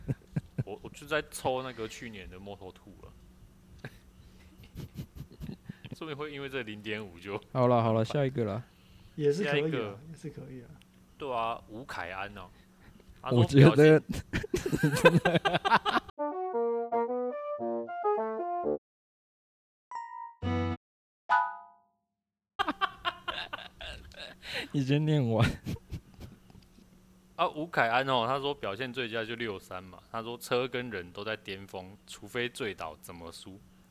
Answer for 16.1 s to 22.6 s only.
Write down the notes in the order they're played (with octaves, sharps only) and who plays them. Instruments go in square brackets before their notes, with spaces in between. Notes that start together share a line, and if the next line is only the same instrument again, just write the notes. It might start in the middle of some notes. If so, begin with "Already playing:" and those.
[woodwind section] D4
F#4
A#3
A#3
B3
D5
A#2
F5
G#4
A3
F4
D2
[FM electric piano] A#5 B5
[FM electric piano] F#2 [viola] E3 B3
[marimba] F5 G#5 A5 B5 D#6 F#6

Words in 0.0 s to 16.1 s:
我我就在抽那个去年的摩托兔了，说不定会因为这零点五就好了。好了，下一个了，也是可以，也是可以啊。对啊，吴凯安哦，我觉得